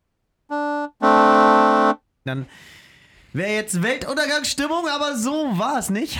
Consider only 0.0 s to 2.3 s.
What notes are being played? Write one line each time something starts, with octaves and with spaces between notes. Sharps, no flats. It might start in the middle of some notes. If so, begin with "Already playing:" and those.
D4
A3 C4 D4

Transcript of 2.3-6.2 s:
Dann wäre jetzt Weltuntergangsstimmung, aber so war es nicht.